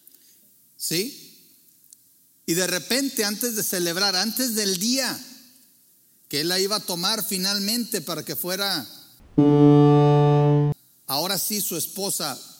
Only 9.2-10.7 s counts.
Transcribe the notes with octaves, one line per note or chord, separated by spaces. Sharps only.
D3